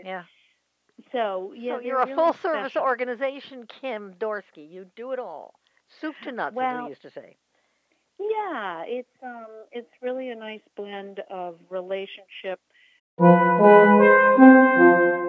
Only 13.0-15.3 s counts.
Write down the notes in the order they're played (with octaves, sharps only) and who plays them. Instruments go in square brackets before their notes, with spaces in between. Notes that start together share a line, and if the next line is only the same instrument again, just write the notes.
[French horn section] F3 [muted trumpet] B4
[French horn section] G#3 [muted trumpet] B4
[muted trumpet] C5
[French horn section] C4 [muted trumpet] C5
[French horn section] F3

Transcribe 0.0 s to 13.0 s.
Yeah. So yeah, so you're a really full service special. organization, Kim Dorsky. You do it all. Soup to nuts, as we used to say. Yeah, it's um, it's really a nice blend of relationship,